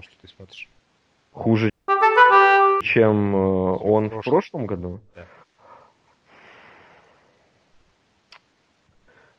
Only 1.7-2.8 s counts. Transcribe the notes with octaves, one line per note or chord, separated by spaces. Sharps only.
G4
A4
B4
G4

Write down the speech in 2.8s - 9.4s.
чем э, он в прошлом, в прошлом году? Да.